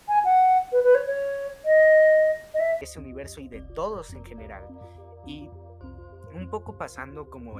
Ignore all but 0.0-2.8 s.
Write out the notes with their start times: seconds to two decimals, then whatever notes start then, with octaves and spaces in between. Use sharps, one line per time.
0.08 G#5
0.25 F#5
0.72 B4
0.84 B4
0.95 C#5
1.06 C#5
1.65 D#5
2.54 D#5
2.60 E5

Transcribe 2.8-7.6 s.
ese universo y de todos en general. Y un poco pasando como